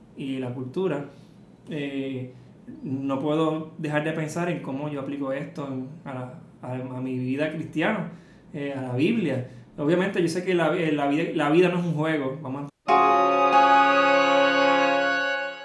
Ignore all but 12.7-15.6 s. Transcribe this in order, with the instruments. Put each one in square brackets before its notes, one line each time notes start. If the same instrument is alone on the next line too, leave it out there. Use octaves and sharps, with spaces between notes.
[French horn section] C#3 F3 C#4 [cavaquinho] F4 F#4 G#4 [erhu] D#6
[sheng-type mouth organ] C#5 F#6 [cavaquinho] G#5